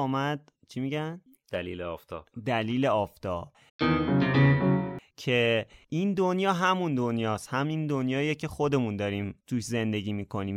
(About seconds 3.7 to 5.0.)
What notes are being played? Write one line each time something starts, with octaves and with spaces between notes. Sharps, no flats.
E2 D#3
C#3 F#3
C3
E2 C#3
C#3 F#3